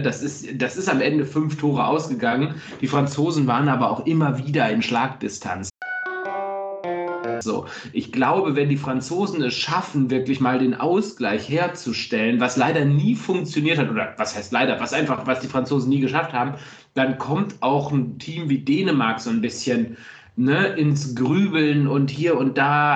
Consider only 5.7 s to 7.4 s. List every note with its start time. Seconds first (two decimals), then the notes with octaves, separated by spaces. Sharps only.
5.82 F#5
6.06 F#4
6.25 G3
6.84 F3
7.08 F4
7.24 A#2